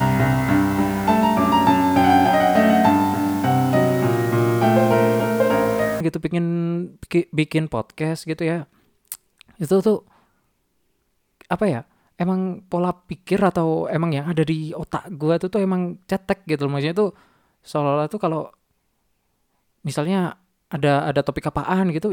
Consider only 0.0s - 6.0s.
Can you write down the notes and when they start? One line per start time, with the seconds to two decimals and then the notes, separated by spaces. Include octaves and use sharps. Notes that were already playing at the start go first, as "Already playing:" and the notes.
Already playing: C2 G2 A#5
0.20 C2
0.48 G2
0.78 G3
1.07 A3 A5
1.23 A#5
1.37 F#2 D6
1.52 A#5
1.67 F#2 A5
1.96 F#2 G5
2.04 F#5
2.10 G5
2.25 F#2 G5
2.33 D#5
2.40 F#5
2.55 A3 D#5
2.70 F#5
2.85 G2 A5
3.14 G2
3.44 C3 F#5
3.73 F#3 D#5
4.02 A#2
4.32 A#2
4.61 A3 G5
4.76 C5
4.90 A3 A#4
5.20 A3 A#4
5.40 C5
5.50 A1 A#4
5.79 D#5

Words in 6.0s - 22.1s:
gitu pengen bikin podcast gitu ya itu tuh apa ya emang pola pikir atau emang yang ada di otak gue tuh tuh emang cetek gitu maksudnya tuh seolah-olah tuh kalau misalnya ada ada topik apaan gitu